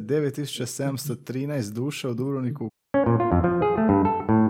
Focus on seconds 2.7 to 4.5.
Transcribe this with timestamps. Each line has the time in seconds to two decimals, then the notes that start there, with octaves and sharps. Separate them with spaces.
2.94 C#4
3.06 A#2
3.20 F4
3.32 F2
3.44 F3
3.62 G#4
3.78 A3
3.89 G2
4.05 A4
4.29 A2